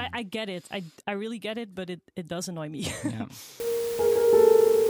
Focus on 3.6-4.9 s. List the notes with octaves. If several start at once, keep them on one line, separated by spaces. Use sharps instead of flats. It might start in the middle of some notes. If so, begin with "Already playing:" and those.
Already playing: A#4
G#4 A#4
G#4 A#4
G4 A4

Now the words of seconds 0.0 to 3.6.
I, I get it. I I really get it, but it, it does annoy me. Yeah.